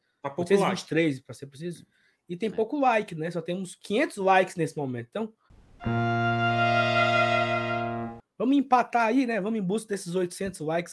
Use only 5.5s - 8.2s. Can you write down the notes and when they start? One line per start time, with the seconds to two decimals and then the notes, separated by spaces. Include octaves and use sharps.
5.86 A#2 F5
6.52 D#5 E5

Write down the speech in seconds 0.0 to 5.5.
Tá 823, para ser preciso. E tem é. pouco like, né? Só temos 500 likes nesse momento. Então,